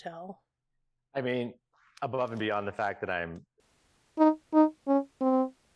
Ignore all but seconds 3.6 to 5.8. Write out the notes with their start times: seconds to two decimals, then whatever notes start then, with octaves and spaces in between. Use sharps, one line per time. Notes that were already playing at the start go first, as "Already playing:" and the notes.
4.18 D#4
4.53 D#4
4.88 C#4
5.21 C4